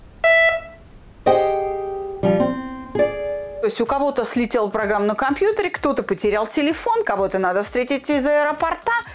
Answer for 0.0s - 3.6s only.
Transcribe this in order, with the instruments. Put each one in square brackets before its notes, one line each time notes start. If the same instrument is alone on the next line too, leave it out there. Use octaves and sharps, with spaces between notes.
[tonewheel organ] E5
[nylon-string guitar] G4 G#4 C5 D#5 F#5 G5
F3 G3
C4
G#4 D5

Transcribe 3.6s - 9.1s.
есть у кого-то слетела программа на компьютере, кто-то потерял телефон, кого-то надо встретить из аэропорта,